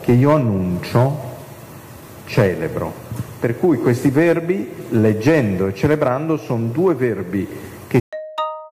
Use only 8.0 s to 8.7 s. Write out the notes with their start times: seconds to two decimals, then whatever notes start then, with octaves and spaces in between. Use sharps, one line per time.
8.13 D#5
8.38 D#5 A#5 D#6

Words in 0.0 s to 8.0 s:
che io annuncio, celebro. Per cui questi verbi, leggendo e celebrando, sono due verbi che